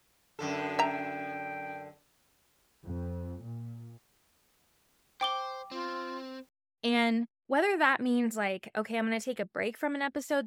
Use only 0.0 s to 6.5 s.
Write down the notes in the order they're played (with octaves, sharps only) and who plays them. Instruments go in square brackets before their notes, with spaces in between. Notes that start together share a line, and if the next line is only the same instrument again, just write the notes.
[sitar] F#2 D3 A4
[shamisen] E5 A#5 [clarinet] G5
[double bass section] F2
A#2
[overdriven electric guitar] C5 [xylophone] G5 D6 G7
[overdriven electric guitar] C4 [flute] F4